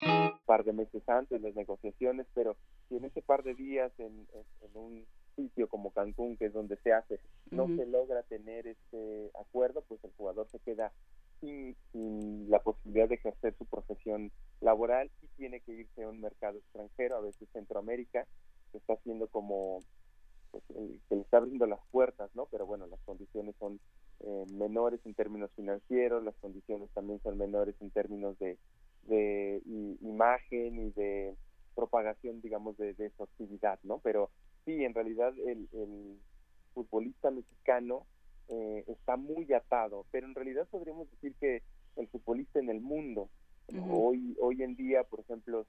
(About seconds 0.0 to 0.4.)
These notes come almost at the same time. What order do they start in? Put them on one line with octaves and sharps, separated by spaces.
D#4 E3 G#4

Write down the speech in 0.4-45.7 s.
par de meses antes las negociaciones, pero si en ese par de días en, un sitio como Cancún, que es donde se hace, no se logra tener este acuerdo, pues el jugador se queda sin, la posibilidad de ejercer su profesión laboral y tiene que irse a un mercado extranjero, a veces Centroamérica, que está haciendo como pues, que le está abriendo las puertas, ¿no? Pero bueno, las condiciones son eh, menores en términos financieros, las condiciones también son menores en términos de, de imagen y de propagación, digamos, de, de, su actividad, ¿no? Pero sí, en realidad el, el futbolista mexicano eh, está muy atado, pero en realidad podríamos decir que el futbolista en el mundo, hoy, hoy en día, por ejemplo,